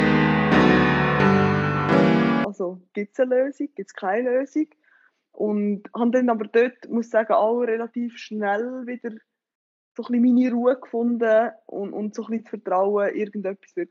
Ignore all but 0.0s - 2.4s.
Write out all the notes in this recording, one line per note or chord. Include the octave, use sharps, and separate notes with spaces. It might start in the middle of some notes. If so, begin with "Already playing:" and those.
Already playing: D#2 D#3 G#3 B3
D2 D3 F#3 B3 D#4
G2 D3 G3
E3 G3 A#3 C#4